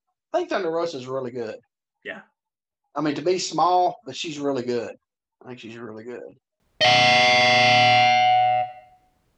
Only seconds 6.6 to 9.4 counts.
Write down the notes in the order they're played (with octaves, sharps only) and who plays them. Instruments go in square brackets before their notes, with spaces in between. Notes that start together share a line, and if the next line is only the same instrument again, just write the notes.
[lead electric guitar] D#5 F#5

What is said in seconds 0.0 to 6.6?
I think Thunder Rosa is really good. Yeah. I mean, to be small, but she's really good. I think she's really good.